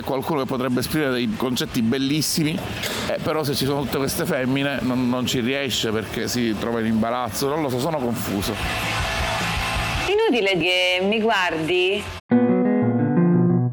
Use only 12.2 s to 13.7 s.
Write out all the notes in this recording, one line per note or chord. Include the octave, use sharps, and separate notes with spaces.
A#2 B3
F#3
G#3
A#2
D3
F3
B2
B2